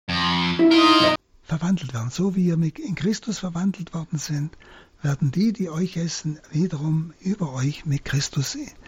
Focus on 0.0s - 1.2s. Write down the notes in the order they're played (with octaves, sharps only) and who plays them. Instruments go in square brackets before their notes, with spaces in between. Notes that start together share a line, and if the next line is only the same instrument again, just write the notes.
[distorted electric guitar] F2
[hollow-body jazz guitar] E4
[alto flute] D#4 [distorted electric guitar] F4 A#4
[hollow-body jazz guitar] B1 F#2 D#5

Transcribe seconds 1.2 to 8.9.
verwandelt werden. So wie ihr in Christus verwandelt worden sind, werden die, die euch essen, wiederum über euch mit Christus